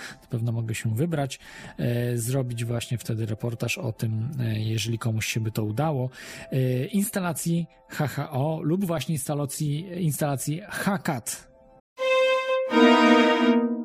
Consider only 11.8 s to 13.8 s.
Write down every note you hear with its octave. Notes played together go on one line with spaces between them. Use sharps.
C5
A#3 B3 D#4 E4 A#4